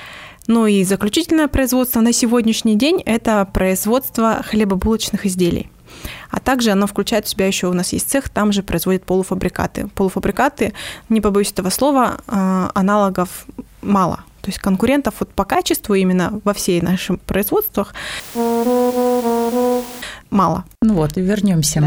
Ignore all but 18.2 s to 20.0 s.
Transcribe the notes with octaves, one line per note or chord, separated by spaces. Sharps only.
A#3
B3
B3
A#3
B3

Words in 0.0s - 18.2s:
Ну и заключительное производство на сегодняшний день– это производство хлебобулочных изделий. А также оно включает в себя еще у нас есть цех, там же производят полуфабрикаты. Полуфабрикаты, не побоюсь этого слова, а, аналогов мало. То есть конкурентов вот по качеству именно во всей наших производствах